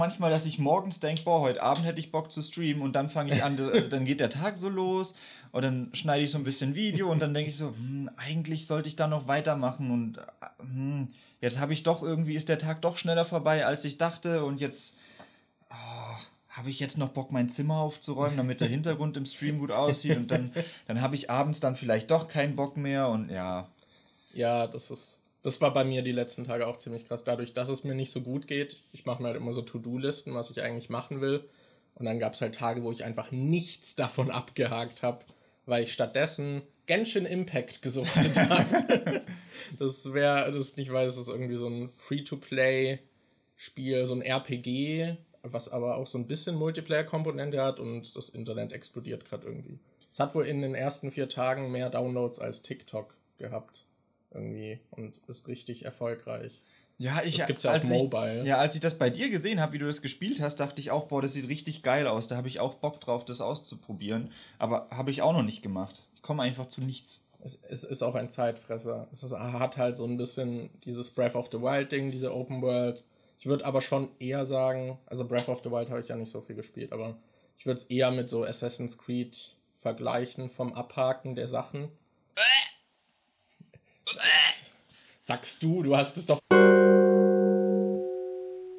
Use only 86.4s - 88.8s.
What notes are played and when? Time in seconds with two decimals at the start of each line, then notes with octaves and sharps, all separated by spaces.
86.51 G3 F#4 A#4 C5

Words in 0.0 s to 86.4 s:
manchmal, dass ich morgens denke, boah, heute Abend hätte ich Bock zu streamen und dann fange ich an, dann geht der Tag so los und dann schneide ich so ein bisschen Video und dann denke ich so, hm, eigentlich sollte ich da noch weitermachen und hm, jetzt habe ich doch irgendwie, ist der Tag doch schneller vorbei, als ich dachte und jetzt oh, habe ich jetzt noch Bock, mein Zimmer aufzuräumen, damit der Hintergrund im Stream gut aussieht und dann, dann habe ich abends dann vielleicht doch keinen Bock mehr und ja, Ja, das ist. Das war bei mir die letzten Tage auch ziemlich krass. Dadurch, dass es mir nicht so gut geht, ich mache mir halt immer so To-Do-Listen, was ich eigentlich machen will. Und dann gab es halt Tage, wo ich einfach nichts davon abgehakt habe, weil ich stattdessen Genshin Impact gesuchtet habe. das wäre, das nicht weiß, das ist irgendwie so ein Free-to-Play-Spiel, so ein RPG, was aber auch so ein bisschen Multiplayer-Komponente hat und das Internet explodiert gerade irgendwie. Es hat wohl in den ersten vier Tagen mehr Downloads als TikTok gehabt. Irgendwie. Und ist richtig erfolgreich. Ja, ich Das gibt's ja als Mobile. Ich, ja, als ich das bei dir gesehen habe, wie du das gespielt hast, dachte ich auch, boah, das sieht richtig geil aus. Da habe ich auch Bock drauf, das auszuprobieren. Aber habe ich auch noch nicht gemacht. Ich komme einfach zu nichts. Es, es ist auch ein Zeitfresser. Es ist, hat halt so ein bisschen dieses Breath of the Wild-Ding, diese Open World. Ich würde aber schon eher sagen, also Breath of the Wild habe ich ja nicht so viel gespielt, aber ich würde es eher mit so Assassin's Creed vergleichen vom Abhaken der Sachen. Sagst du, du hast es doch